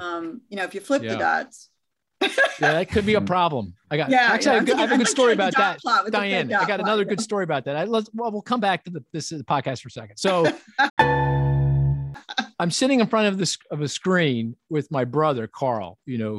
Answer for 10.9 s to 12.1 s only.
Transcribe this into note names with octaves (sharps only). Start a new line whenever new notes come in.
C#2 B4 G#5 A5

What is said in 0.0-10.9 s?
But um, you know, if you flip Yeah. the dots, yeah, that could be a problem. I got. yeah. actually, yeah, I have, I have a good story about that. plot Diane, I got plot, another yeah. good story about that. I, let's, well, we'll come back to the, this is the podcast for a second. So